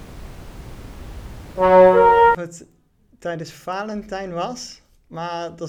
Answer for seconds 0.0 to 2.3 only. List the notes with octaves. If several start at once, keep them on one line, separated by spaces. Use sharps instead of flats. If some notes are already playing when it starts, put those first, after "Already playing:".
F#3
A#4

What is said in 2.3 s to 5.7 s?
het tijdens Valentijn was, maar er